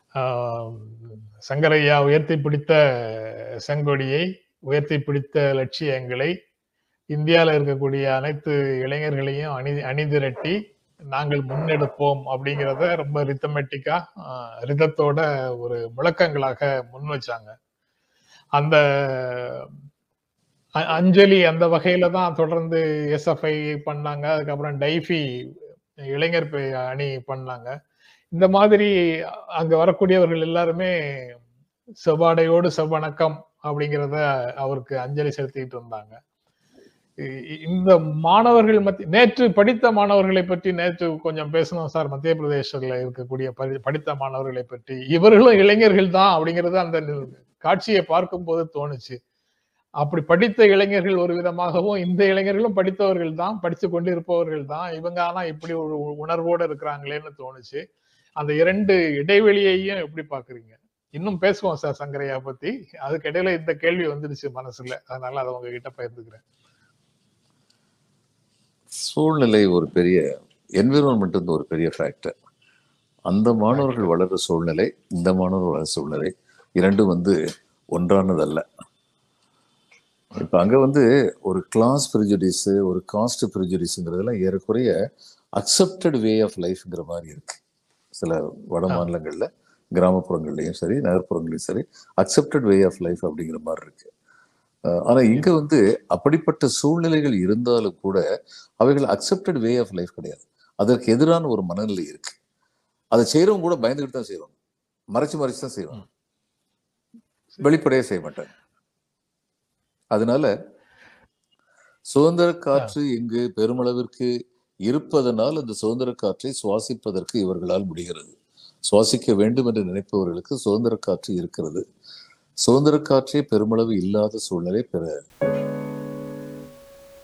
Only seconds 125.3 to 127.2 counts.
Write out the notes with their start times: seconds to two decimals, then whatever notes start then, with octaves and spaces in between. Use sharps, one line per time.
125.41 D3 G#3 B3 D4 G#4 C#5